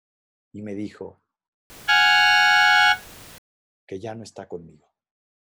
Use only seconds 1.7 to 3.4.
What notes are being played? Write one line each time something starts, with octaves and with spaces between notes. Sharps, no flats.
F#5 G#5 F6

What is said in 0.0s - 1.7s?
Y me dijo